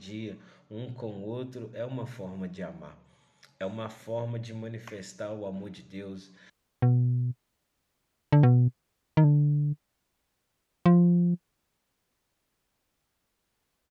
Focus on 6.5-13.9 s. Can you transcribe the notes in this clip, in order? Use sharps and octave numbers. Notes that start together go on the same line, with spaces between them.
B2
D3
B2
D#3
D3
F3